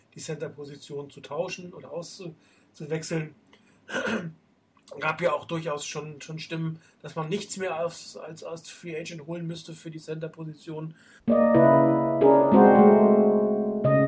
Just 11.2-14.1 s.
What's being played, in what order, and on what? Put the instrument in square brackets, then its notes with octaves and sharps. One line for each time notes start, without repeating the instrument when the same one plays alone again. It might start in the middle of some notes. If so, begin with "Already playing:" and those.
[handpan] A#3 D5 D#5
C#3 E4 B4
C#4 D4 G#4 A#4
G#3 C4 F#4 C5
G#3 A3
C#3 D#5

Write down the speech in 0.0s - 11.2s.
die Center-Position zu tauschen oder auszuwechseln. gab ja auch durchaus schon, schon Stimmen, dass man nichts mehr als, als, als Free Agent holen müsste für die Center-Position.